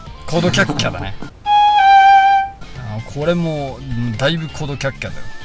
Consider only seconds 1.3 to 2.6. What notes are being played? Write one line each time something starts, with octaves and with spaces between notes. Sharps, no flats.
G#5
G5